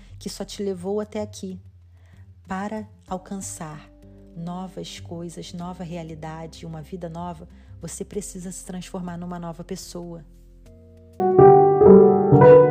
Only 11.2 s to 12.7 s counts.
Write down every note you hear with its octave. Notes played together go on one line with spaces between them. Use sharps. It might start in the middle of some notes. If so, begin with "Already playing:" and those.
Already playing: G3 F#4
D3 G4
G#4
G3 A4
D3 A#4
B4
A#4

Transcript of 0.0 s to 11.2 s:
que só te levou até aqui. Para alcançar novas coisas, nova realidade, uma vida nova, você precisa se transformar numa nova pessoa.